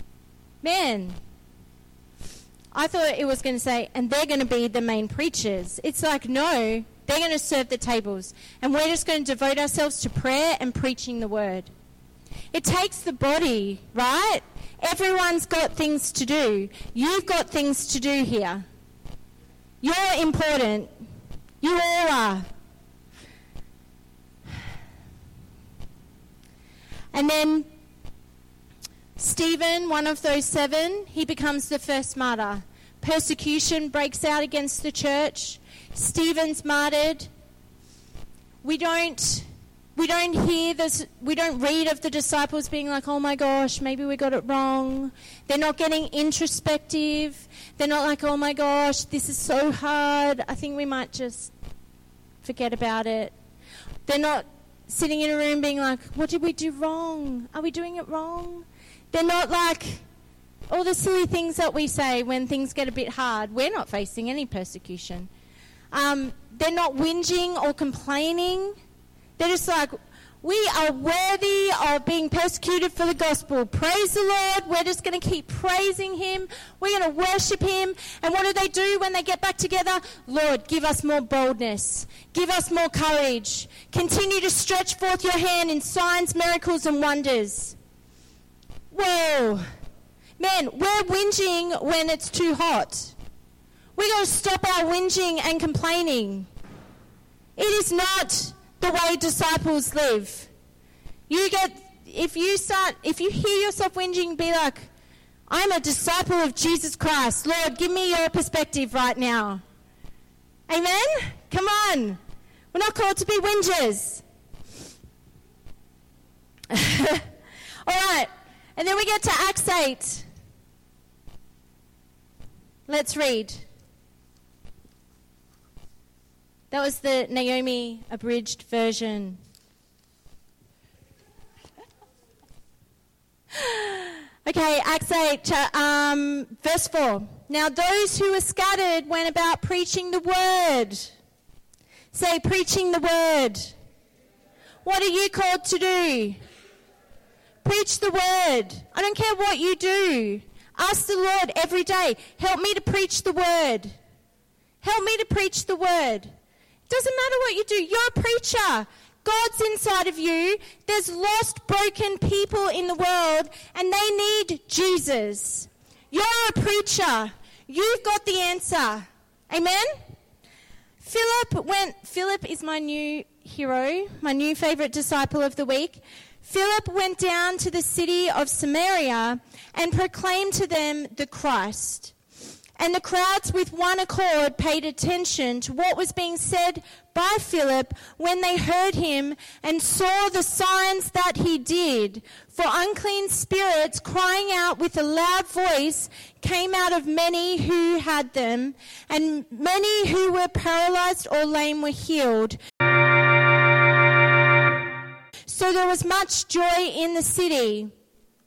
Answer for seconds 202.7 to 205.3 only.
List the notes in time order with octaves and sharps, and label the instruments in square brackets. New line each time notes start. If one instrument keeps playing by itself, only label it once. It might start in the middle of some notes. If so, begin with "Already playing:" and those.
[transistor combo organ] C3 F4 D5 A#5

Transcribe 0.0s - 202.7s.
Man. I thought it was going to say, and they're going to be the main preachers. It's like, no, they're going to serve the tables. And we're just going to devote ourselves to prayer and preaching the word. It takes the body, right? Everyone's got things to do. You've got things to do here. You're important. You all are. And then Stephen, one of those seven, he becomes the first martyr. Persecution breaks out against the church. Stephen's martyred. We don't we don't hear this we don't read of the disciples being like, "Oh my gosh, maybe we got it wrong." They're not getting introspective. They're not like, "Oh my gosh, this is so hard. I think we might just forget about it." They're not sitting in a room being like, "What did we do wrong? Are we doing it wrong?" They're not like all the silly things that we say when things get a bit hard. We're not facing any persecution. Um, they're not whinging or complaining. They're just like, we are worthy of being persecuted for the gospel. Praise the Lord. We're just going to keep praising Him. We're going to worship Him. And what do they do when they get back together? Lord, give us more boldness. Give us more courage. Continue to stretch forth your hand in signs, miracles, and wonders. Whoa. Man, we're whinging when it's too hot. We got to stop our whinging and complaining. It is not the way disciples live. You get if you start if you hear yourself whinging, be like, I'm a disciple of Jesus Christ. Lord, give me your perspective right now. Amen? Come on. We're not called to be whingers. All right. And then we get to Acts 8. Let's read. That was the Naomi abridged version. okay, Acts 8, um, verse 4. Now those who were scattered went about preaching the word. Say, preaching the word. What are you called to do? Preach the word. I don't care what you do. Ask the Lord every day, help me to preach the word. Help me to preach the word. Doesn't matter what you do. You're a preacher. God's inside of you. There's lost, broken people in the world and they need Jesus. You're a preacher. You've got the answer. Amen? Philip went, Philip is my new hero, my new favorite disciple of the week. Philip went down to the city of Samaria and proclaimed to them the Christ. And the crowds with one accord paid attention to what was being said by Philip when they heard him and saw the signs that he did. For unclean spirits crying out with a loud voice came out of many who had them, and many who were paralyzed or lame were healed.